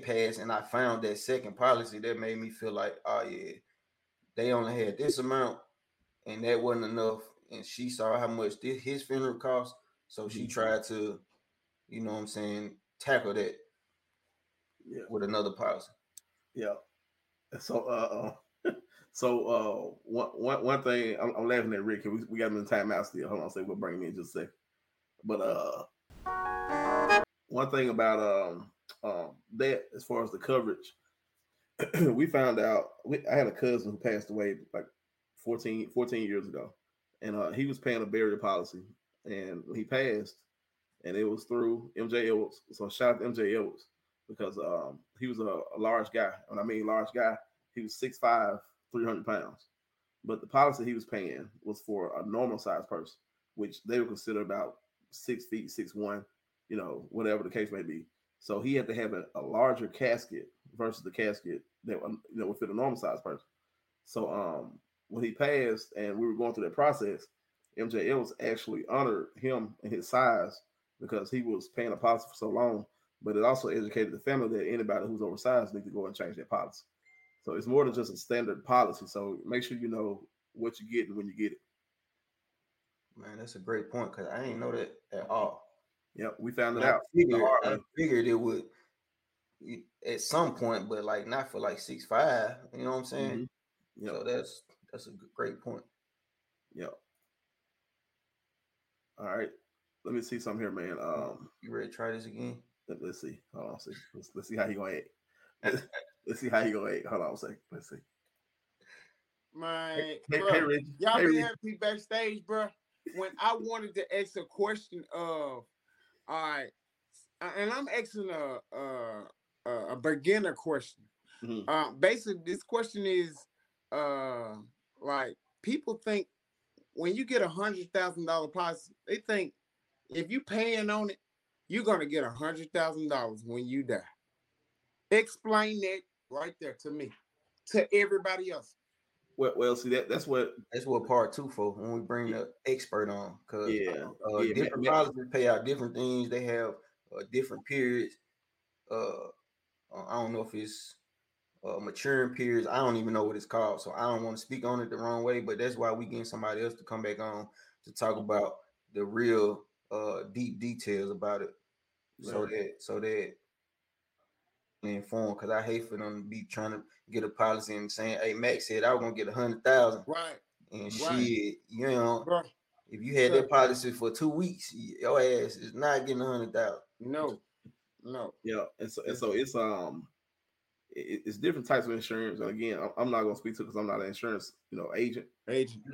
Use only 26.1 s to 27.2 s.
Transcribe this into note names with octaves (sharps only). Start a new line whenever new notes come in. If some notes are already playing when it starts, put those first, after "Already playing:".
F#4 A#4
G#5
D#3 D4
G#3 E4 F#4
A#2 E3 A3 G#4 D#5 G#5